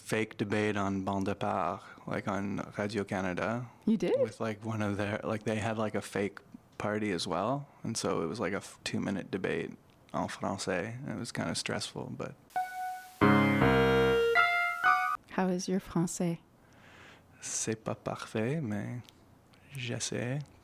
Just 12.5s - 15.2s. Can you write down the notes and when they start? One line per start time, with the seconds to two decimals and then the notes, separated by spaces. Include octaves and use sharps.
12.56 F#5
13.21 G#2 C#3 G#3 C6
13.61 C2 A#4
14.35 F5 E6 F6 B6
14.84 F#5 D6 D#6 F#6